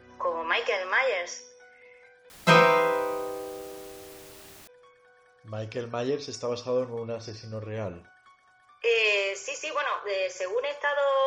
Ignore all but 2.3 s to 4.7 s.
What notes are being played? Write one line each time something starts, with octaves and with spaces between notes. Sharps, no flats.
D#4 G4 B4 C5 E5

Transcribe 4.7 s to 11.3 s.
Michael Myers está basado en un asesino real. sí, sí, bueno, según he estado